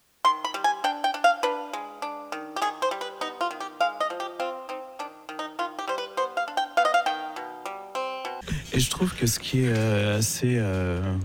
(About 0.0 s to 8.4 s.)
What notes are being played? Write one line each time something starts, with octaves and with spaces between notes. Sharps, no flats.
D#3 C6
B5
G3
G#5
D4 G5
G5
D4
F5
D4 B4
G#3
D4
D#3
G4
D#3 G#4
C5
G3
B4
B3 D#4
F4
D#3
G4
G#3 F5
D#5
F3
G4
C4 F4
C4 D#4
D#3 D4
D#3
D#4
D#3 F4
G4
G3 C5
B4
B3 C5
F5
D4
G5
B3 F5
D#5
F5
D#3 G5
B2
G3
C4
B2